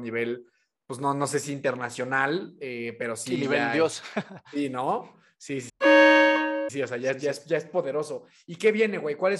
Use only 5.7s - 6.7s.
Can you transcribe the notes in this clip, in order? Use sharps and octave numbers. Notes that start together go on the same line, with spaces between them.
D#4 C#5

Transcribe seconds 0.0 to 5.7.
nivel, pues no, no sé si internacional, eh, pero sí. sí nivel Dios. Sí, ¿no? Sí, sí,